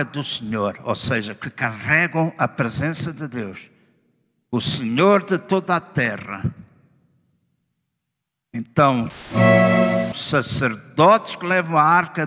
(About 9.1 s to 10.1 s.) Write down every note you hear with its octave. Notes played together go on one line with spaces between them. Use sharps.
A#2 F#3 C#5 E5